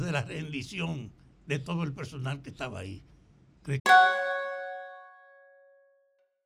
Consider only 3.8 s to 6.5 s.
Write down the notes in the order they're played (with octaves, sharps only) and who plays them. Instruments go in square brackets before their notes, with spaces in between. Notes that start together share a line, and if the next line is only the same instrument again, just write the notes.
[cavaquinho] C#5 F#5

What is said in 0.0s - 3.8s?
de la rendición de todo el personal que estaba ahí. Que